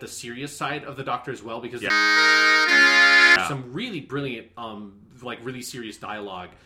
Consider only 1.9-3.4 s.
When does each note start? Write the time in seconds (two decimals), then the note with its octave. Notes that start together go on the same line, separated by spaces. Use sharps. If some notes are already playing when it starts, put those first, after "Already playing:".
Already playing: G#3 D#4
2.17 A#4
2.67 G#3 C#4 F4